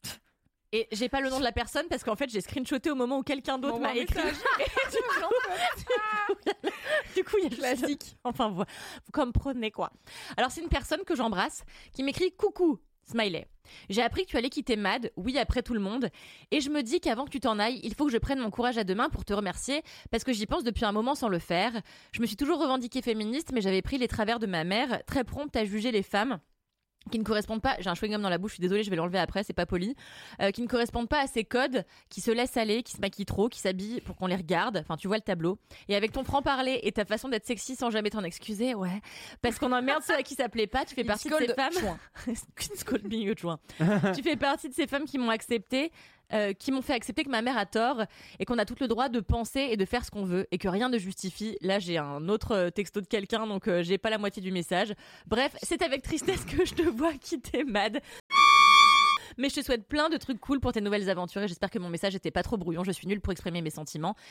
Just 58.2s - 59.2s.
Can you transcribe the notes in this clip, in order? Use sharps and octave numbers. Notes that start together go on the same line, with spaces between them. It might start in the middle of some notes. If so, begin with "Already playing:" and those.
C#6 D6